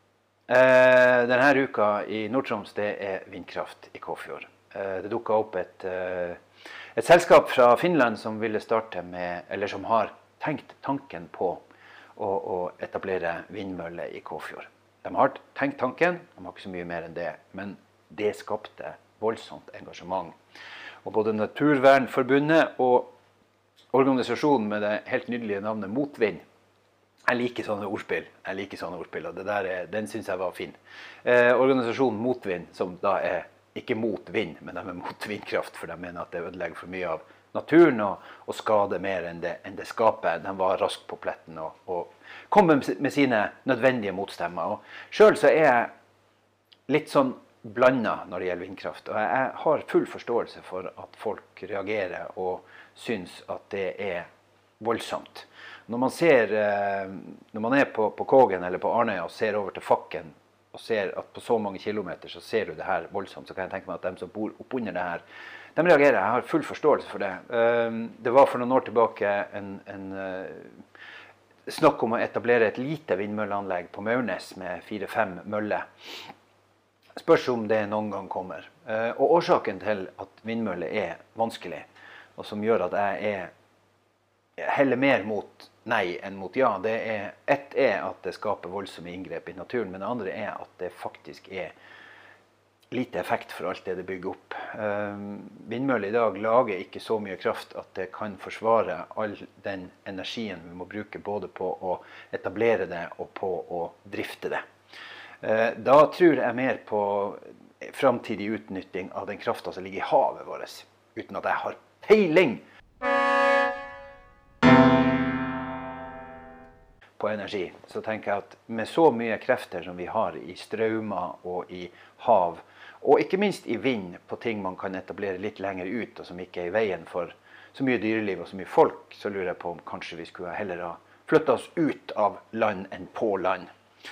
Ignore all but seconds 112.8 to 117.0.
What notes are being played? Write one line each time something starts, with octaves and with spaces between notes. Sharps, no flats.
B3 C#4 C#5
E2 C3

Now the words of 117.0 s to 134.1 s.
på energi, så tenker jeg at med så mye krefter som vi har i strømmer og i hav, og ikke minst i vind på ting man kan etablere litt lenger ut, og som ikke er i veien for så mye dyreliv og så mye folk, så lurer jeg på om kanskje vi skulle heller ha flytta oss ut av land enn på land.